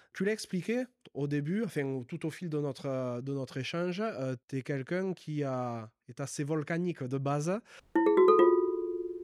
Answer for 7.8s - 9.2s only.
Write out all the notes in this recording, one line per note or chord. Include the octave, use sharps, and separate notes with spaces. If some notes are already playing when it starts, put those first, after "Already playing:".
E4
G#4
F#4
A4
F4